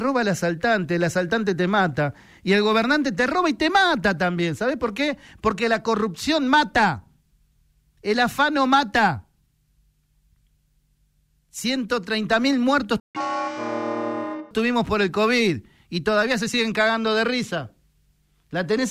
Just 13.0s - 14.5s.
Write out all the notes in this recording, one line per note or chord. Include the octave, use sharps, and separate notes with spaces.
C#4 D#4 F#4 D5
A#2 G#3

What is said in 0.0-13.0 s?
roba el asaltante, el asaltante te mata y el gobernante te roba y te mata también. ¿Sabes por qué? Porque la corrupción mata, el afano mata. 130 mil muertos